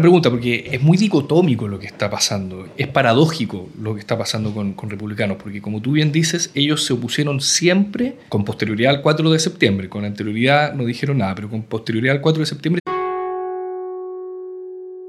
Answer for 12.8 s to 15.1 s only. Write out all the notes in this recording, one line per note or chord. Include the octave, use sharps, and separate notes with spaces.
F#4 G#4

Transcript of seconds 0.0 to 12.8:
pregunta porque es muy dicotómico lo que está pasando. Es paradójico lo que está pasando con, republicanos, porque como tú bien dices, ellos se opusieron siempre con posterioridad al 4 de septiembre. Con anterioridad no dijeron nada, pero con posterioridad al 4 de septiembre